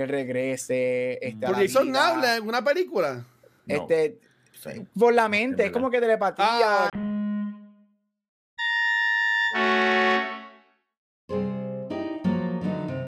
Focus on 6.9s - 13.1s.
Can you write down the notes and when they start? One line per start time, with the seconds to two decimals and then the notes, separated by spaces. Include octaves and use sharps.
6.95 G#3
8.58 A#5 A6
9.53 A3 C#4 F#4
11.29 C3 G3 G#4 C5
11.90 D#4 E4 G4 D5
12.24 F3 F#3 A#3 F4 A#4
12.61 D3 E3 F#3 D#4
12.88 C3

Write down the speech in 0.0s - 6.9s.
él regrese. Este, Jason habla en una película? Este, por la mente, es como que telepatía.